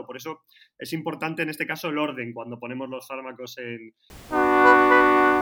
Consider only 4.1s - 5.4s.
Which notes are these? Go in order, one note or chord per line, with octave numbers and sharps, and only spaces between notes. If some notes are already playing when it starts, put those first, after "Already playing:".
B3 D4 F#4
B4
B4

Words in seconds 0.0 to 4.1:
Por eso es importante en este caso el orden cuando ponemos los fármacos en,